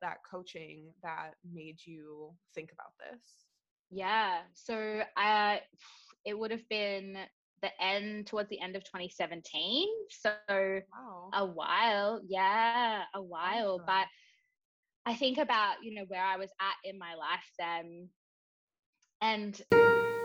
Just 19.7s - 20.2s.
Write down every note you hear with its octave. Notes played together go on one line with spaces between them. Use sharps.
A#4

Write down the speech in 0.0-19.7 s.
that coaching that made you think about this? Yeah. So I it would have been the end towards the end of 2017. So wow. a while. Yeah, a while. Awesome. But I think about, you know, where I was at in my life then. And